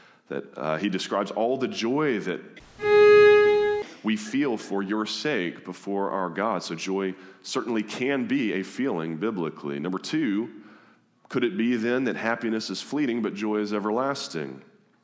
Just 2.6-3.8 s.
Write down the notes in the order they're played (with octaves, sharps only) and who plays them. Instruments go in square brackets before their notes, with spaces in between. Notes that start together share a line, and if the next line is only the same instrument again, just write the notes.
[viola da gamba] G#4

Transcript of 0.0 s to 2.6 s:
that uh, he describes all the joy that